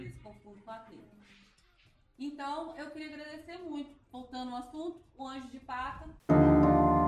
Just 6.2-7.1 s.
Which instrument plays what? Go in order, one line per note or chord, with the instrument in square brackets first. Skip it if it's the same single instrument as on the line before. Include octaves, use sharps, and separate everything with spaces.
[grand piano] D#2 D3 F3 [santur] D#4
[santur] D4 F4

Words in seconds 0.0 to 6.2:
Eles confundem com a clínica. Então, eu queria agradecer muito. Voltando ao assunto, o Anjo de Pata,